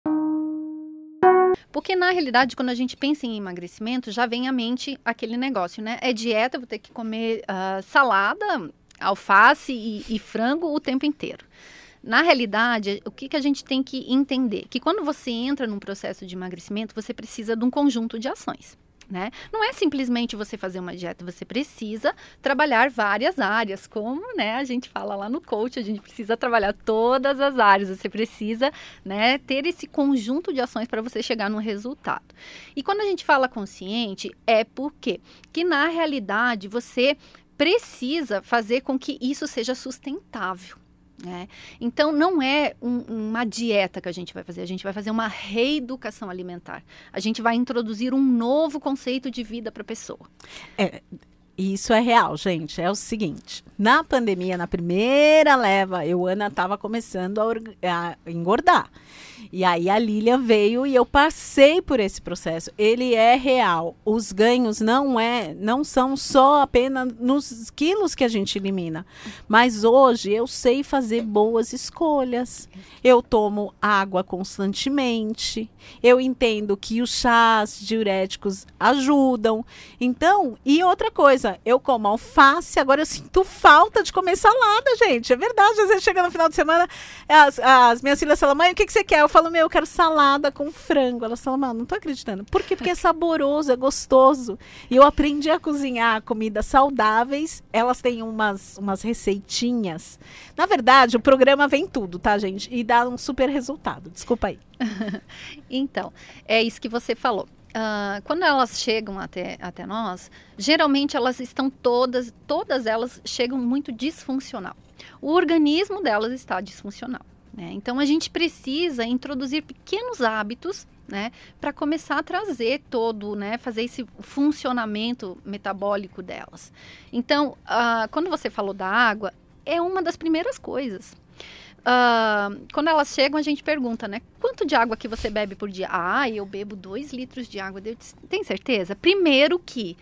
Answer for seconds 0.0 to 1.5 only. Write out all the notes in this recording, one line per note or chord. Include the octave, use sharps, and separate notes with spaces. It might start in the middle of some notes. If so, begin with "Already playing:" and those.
D#4
F#4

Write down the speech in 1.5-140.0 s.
Porque, na realidade, quando a gente pensa em emagrecimento, já vem à mente aquele negócio, né? É dieta, vou ter que comer ah, salada, alface e, e frango o tempo inteiro. Na realidade, o que, que a gente tem que entender? Que quando você entra num processo de emagrecimento, você precisa de um conjunto de ações. Né? Não é simplesmente você fazer uma dieta, você precisa trabalhar várias áreas, como né, a gente fala lá no coach, a gente precisa trabalhar todas as áreas, você precisa né, ter esse conjunto de ações para você chegar no resultado. E quando a gente fala consciente, é porque que na realidade você precisa fazer com que isso seja sustentável. Né? Então, não é um- uma dieta que a gente vai fazer, a gente vai fazer uma reeducação alimentar. A gente vai introduzir um novo conceito de vida para a pessoa. É, isso é real, gente. É o seguinte: na pandemia, na primeira leva, eu, Ana, estava começando a, a engordar. E aí a Lilian veio e eu passei por esse processo. Ele é real. Os ganhos não é, não são só apenas nos quilos que a gente elimina. Mas hoje eu sei fazer boas escolhas. Eu tomo água constantemente. Eu entendo que os chás diuréticos ajudam. Então, e outra coisa, eu como alface, agora eu sinto falta de comer salada, gente. É verdade. Às vezes chega no final de semana, as, as minhas filhas falam, mãe, o que, que você quer? Eu falo, meu, eu quero salada com frango. Elas falam, mano, não tô acreditando. Por quê? Porque é saboroso, é gostoso. E eu aprendi a cozinhar comidas saudáveis. Elas têm umas, umas receitinhas. Na verdade, o programa vem tudo, tá, gente? E dá um super resultado. Desculpa aí. Então, é isso que você falou. Ah, quando elas chegam até, até nós, geralmente elas estão todas, todas elas chegam muito disfuncional. O organismo delas está disfuncional. Né? Então a gente precisa introduzir pequenos hábitos né, para começar a trazer todo, né, fazer esse funcionamento metabólico delas. Então, ah, quando você falou da água, é uma das primeiras coisas. Ah, quando elas chegam, a gente pergunta, né? Quanto de água que você bebe por dia? Ah, eu bebo 2 litros de água. Tem certeza? Primeiro que